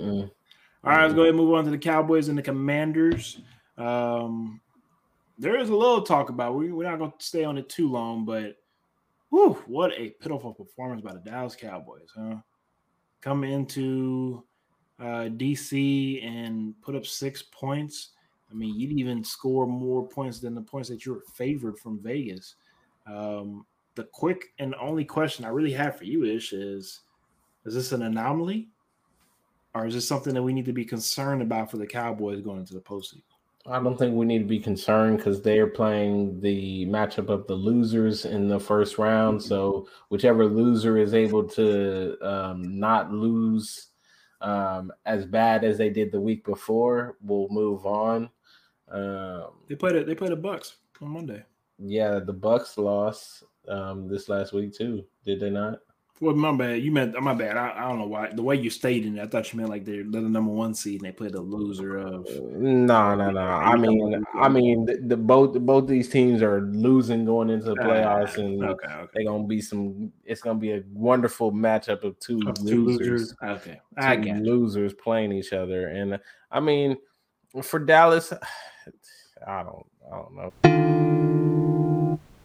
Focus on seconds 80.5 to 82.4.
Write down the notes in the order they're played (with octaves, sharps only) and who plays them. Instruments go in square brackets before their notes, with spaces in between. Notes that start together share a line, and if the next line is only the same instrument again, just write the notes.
[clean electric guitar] D3 D#3 F4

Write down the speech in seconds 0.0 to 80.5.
Mm-mm. All right, let's go ahead and move on to the Cowboys and the Commanders. Um, there is a little talk about. We, we're not going to stay on it too long, but whew, what a pitiful performance by the Dallas Cowboys, huh? Come into uh, DC and put up six points. I mean, you'd even score more points than the points that you were favored from Vegas. Um, the quick and only question I really have for you Ish is is this an anomaly? Or is this something that we need to be concerned about for the Cowboys going into the postseason? I don't think we need to be concerned because they are playing the matchup of the losers in the first round. So whichever loser is able to um, not lose um, as bad as they did the week before will move on. Um, they played it. They played the Bucks on Monday. Yeah, the Bucks lost um, this last week too. Did they not? Well, my bad. You meant my bad. I, I don't know why the way you stated it. I thought you meant like they're, they're the number one seed and they play the loser of. No, no, no. I mean, I mean, the, the both both these teams are losing going into the playoffs, and okay, okay. they're gonna be some. It's gonna be a wonderful matchup of two, of two losers. losers. Okay, I two losers playing each other, and I mean, for Dallas, I don't, I don't know.